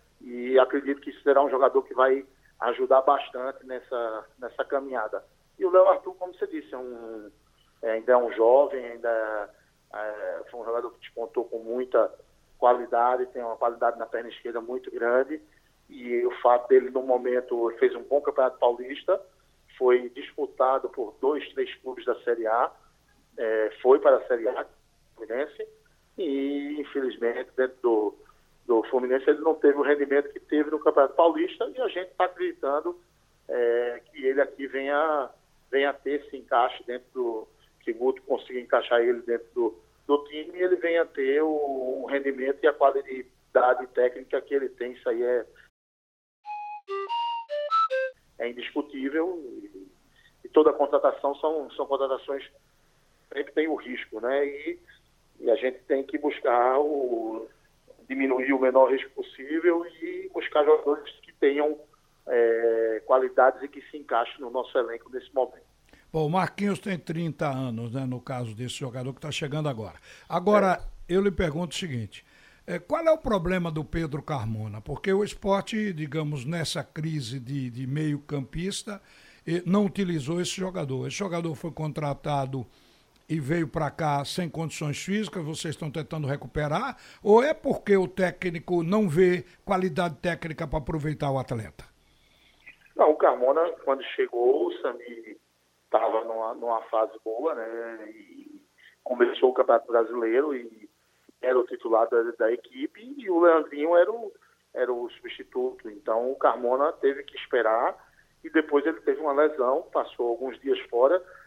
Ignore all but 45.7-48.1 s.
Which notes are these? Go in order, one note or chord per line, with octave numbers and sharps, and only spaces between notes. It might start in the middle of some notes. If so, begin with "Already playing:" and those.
G#5
G4
A#5
D5
E6
C5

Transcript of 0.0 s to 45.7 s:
e acredito que será um jogador que vai ajudar bastante nessa, nessa caminhada. E o Léo Arthur, como você disse, é um, é, ainda é um jovem, ainda é, foi um jogador que despontou com muita qualidade, tem uma qualidade na perna esquerda muito grande. E o fato dele no momento fez um bom campeonato paulista, foi disputado por dois, três clubes da Série A, é, foi para a Série A, Fluminense, e infelizmente dentro do, do Fluminense ele não teve o rendimento que teve no Campeonato Paulista e a gente está acreditando é, que ele aqui venha, venha ter esse encaixe dentro do que Guto consiga encaixar ele dentro do, do time ele venha ter o, o rendimento e a qualidade técnica que ele tem, isso aí é,